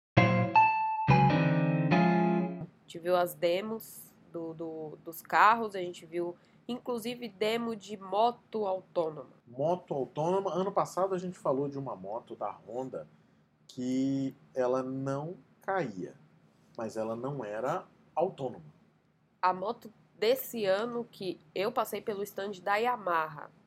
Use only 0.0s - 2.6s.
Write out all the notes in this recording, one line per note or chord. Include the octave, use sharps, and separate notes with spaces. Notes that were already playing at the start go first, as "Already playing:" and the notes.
A#2 F#3 E4 C5 C#5 F5
A5
C#2 C#3 F#3 B4 G#5
D3 E3 C4 D4 D#4
F3 G#3 C#4 E4 F4 G#4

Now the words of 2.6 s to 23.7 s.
A gente viu as demos do, do, dos carros, a gente viu inclusive demo de moto autônoma. Moto autônoma. Ano passado a gente falou de uma moto da Honda que ela não caía, mas ela não era autônoma. A moto desse ano que eu passei pelo stand da Yamaha,